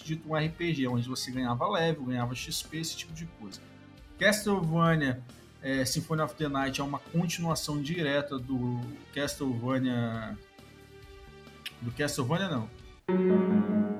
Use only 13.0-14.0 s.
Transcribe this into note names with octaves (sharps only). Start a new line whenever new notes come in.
F#3
G#2
G#2
G#2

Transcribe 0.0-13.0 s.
dito um RPG, onde você ganhava level, ganhava XP, esse tipo de coisa. Castlevania é, Symphony of the Night é uma continuação direta do Castlevania. Do Castlevania, não.